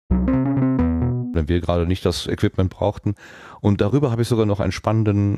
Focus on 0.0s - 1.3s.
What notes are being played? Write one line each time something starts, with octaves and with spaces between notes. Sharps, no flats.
C2 F#3
C4
C3
C#4
C3
C4
E2 B3
B2